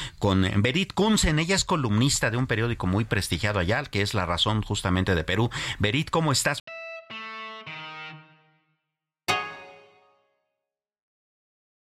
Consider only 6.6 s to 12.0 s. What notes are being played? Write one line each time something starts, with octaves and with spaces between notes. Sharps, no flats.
E5
A3
D#3
G#4 C#5 D#5 F#5 A#5